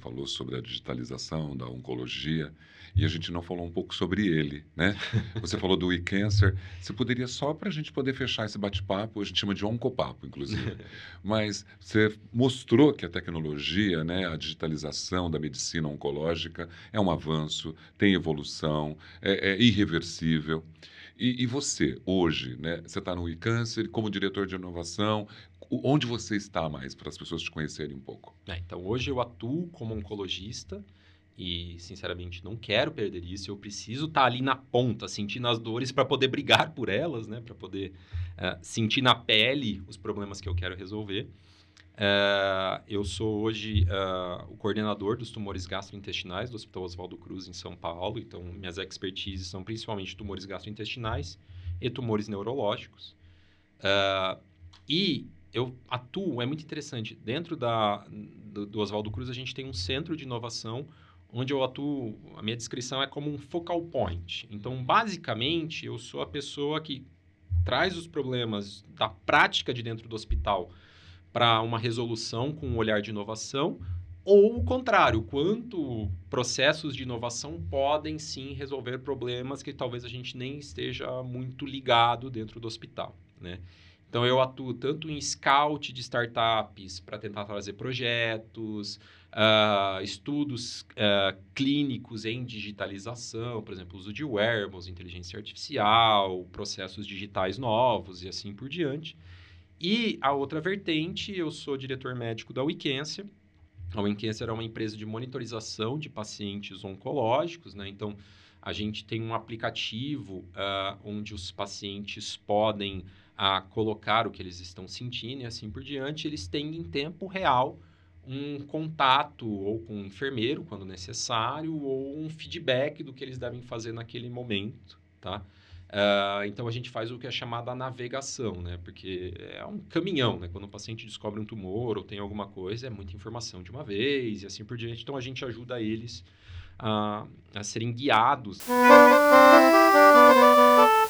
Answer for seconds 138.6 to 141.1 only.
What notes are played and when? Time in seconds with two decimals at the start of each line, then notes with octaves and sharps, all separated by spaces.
138.68 B3
138.83 B4
138.89 D4 C5
139.06 B4
139.10 D4 C5
139.31 C4 C5
139.52 E4
139.73 G4
139.94 D4
140.14 B3 D5
140.29 C5
140.35 B3
140.41 D5
140.57 B3
140.77 A4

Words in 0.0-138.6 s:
falou sobre a digitalização da oncologia e a gente não falou um pouco sobre ele, né? Você falou do e-cancer. Você poderia só para a gente poder fechar esse bate-papo, a gente chama de oncopapo, inclusive. Mas você mostrou que a tecnologia, né, a digitalização da medicina oncológica é um avanço, tem evolução, é, é irreversível. E, e você, hoje, né? Você está no e-câncer como diretor de inovação. Onde você está mais, para as pessoas te conhecerem um pouco? É, então, hoje eu atuo como oncologista e, sinceramente, não quero perder isso. Eu preciso estar tá ali na ponta, sentindo as dores para poder brigar por elas, né? Para poder uh, sentir na pele os problemas que eu quero resolver. Uh, eu sou hoje uh, o coordenador dos tumores gastrointestinais do Hospital Oswaldo Cruz, em São Paulo. Então, minhas expertises são principalmente tumores gastrointestinais e tumores neurológicos. Uh, e eu atuo, é muito interessante, dentro da, do, do Oswaldo Cruz a gente tem um centro de inovação onde eu atuo, a minha descrição é como um focal point. Então, basicamente, eu sou a pessoa que traz os problemas da prática de dentro do hospital para uma resolução com um olhar de inovação, ou o contrário, quanto processos de inovação podem sim resolver problemas que talvez a gente nem esteja muito ligado dentro do hospital, né? Então eu atuo tanto em scout de startups para tentar trazer projetos, uh, estudos uh, clínicos em digitalização, por exemplo, uso de wearables, inteligência artificial, processos digitais novos e assim por diante. E a outra vertente, eu sou diretor médico da Wicência. A Wicência é uma empresa de monitorização de pacientes oncológicos, né? Então, a gente tem um aplicativo uh, onde os pacientes podem uh, colocar o que eles estão sentindo e assim por diante. Eles têm em tempo real um contato ou com um enfermeiro, quando necessário, ou um feedback do que eles devem fazer naquele momento, tá? Uh, então a gente faz o que é chamada navegação, né? Porque é um caminhão, né? Quando o paciente descobre um tumor ou tem alguma coisa, é muita informação de uma vez e assim por diante. Então a gente ajuda eles a, a serem guiados